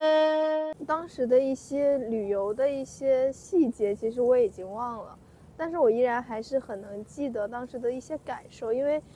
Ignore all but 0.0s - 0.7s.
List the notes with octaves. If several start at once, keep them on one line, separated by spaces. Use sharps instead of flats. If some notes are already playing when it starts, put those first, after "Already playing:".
Already playing: D#4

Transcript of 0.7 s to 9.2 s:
当时的一些旅游的一些细节，其实我已经忘了，但是我依然还是很能记得当时的一些感受，因为